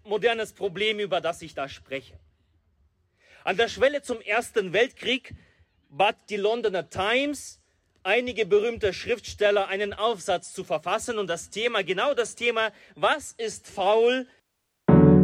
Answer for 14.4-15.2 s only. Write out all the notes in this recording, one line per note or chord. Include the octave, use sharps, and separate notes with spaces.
E2 D3 F#3